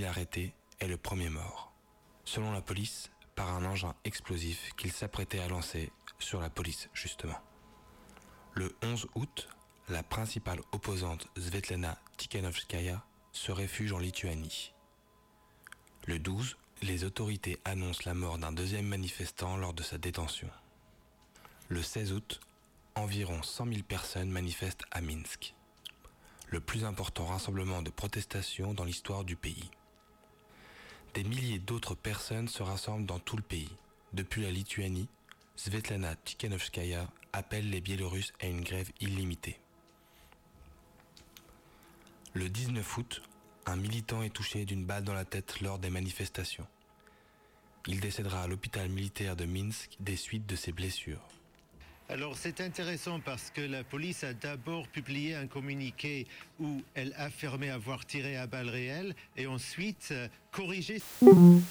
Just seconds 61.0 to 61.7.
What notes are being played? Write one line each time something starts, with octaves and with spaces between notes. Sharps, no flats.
B3
G4
F#3
F3